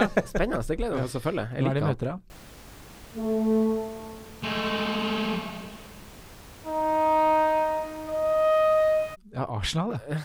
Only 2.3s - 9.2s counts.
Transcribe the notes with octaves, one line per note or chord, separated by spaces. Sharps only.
A3
G#3 A3
D#4
D#5